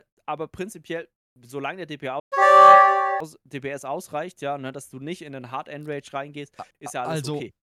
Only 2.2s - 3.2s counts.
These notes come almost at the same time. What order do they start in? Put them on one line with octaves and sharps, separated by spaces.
C#5 G4 D5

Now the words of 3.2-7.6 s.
DPS ausreicht, ja, ne, dass du nicht in den Hard Enrage reingehst, ist ja alles also, okay.